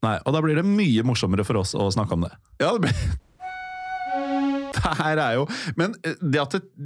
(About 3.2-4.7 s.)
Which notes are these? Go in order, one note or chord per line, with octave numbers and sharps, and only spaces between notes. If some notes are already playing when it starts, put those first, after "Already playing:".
F#5
C#4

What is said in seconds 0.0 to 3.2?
Nei, og da blir det mye morsommere for oss å snakke om det. Ja, det,